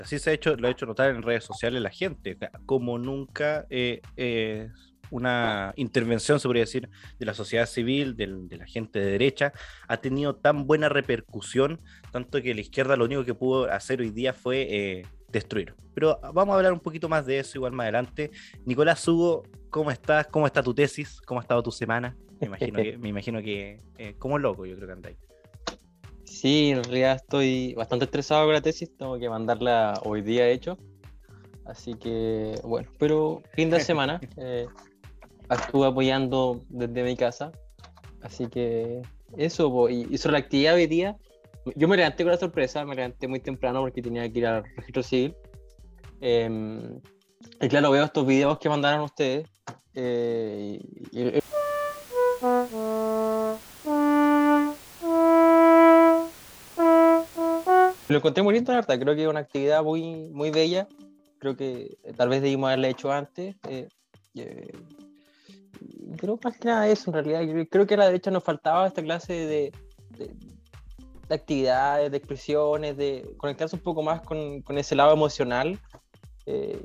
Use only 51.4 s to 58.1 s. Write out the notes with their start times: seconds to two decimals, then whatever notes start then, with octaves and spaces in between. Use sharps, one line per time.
51.54 D5
52.13 B4
52.43 B3
52.71 A3
53.88 D4
55.04 E4
56.79 E4
57.37 E4
57.67 F#4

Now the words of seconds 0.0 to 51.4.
así se ha hecho, lo ha hecho notar en redes sociales la gente, como nunca eh, una intervención, se podría decir, de la sociedad civil, de la gente de derecha, ha tenido tan buena repercusión, tanto que la izquierda lo único que pudo hacer hoy día fue eh, destruir. Pero vamos a hablar un poquito más de eso igual más adelante. Nicolás Hugo, ¿cómo estás? ¿Cómo está tu tesis? ¿Cómo ha estado tu semana? Me imagino que, me imagino que como loco, yo creo que andáis. Sí, en realidad estoy bastante estresado con la tesis, tengo que mandarla hoy día hecho. Así que, bueno, pero fin de semana. Eh, estuve apoyando desde mi casa. Así que eso, y, sobre la actividad hoy día, yo me levanté con la sorpresa, me levanté muy temprano porque tenía que ir al registro civil. Em, y claro, veo estos videos que mandaron ustedes eh, y, y